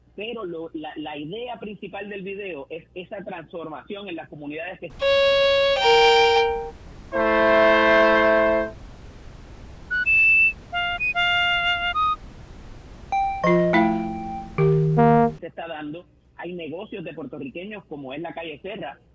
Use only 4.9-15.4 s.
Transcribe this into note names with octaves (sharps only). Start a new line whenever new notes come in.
C#5
A#4 G5
A3 E4 C5
F#6
E7
F5
D#7
F5
D#6
G5
F3 F4 D#5
A3 E4 F5 G5
D#3 G4
A#3